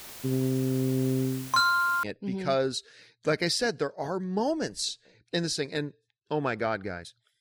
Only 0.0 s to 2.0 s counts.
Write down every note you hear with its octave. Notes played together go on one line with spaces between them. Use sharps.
C3
C6 F6